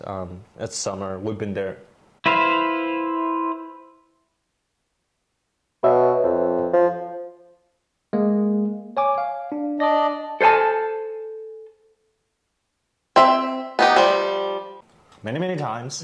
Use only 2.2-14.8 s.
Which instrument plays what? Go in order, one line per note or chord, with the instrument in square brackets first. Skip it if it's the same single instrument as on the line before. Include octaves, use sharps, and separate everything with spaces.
[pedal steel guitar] E4 B4 C5 E5 F5
[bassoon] B2 [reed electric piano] B4 C#5 E5
[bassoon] F2
F3
[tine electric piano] G#3 A#3
C#5 G#5 D6
F5
D4
[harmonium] D4 D5 D#5 [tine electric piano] D6 A#6
[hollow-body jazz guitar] A4 C5 C#5 G#5 A5
[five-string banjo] C4 E5
B3 D#4 G4
F3 G3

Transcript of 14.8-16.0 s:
many many times.